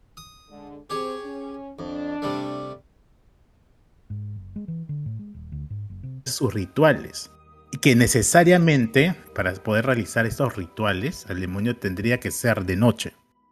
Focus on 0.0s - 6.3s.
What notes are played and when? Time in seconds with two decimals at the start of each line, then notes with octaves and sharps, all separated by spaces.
0.17 D#6
0.49 D3 G#3
0.90 C4 G4 G#4 C#5
1.24 C#4
1.79 F2 D4
2.22 C3 G3 A3
4.10 G#2
4.36 F#1
4.56 G#3
4.68 E3
4.89 D3
5.06 A2
5.19 G#3
5.34 D#1
5.52 D2
5.70 G#2
5.90 F#1
6.03 C3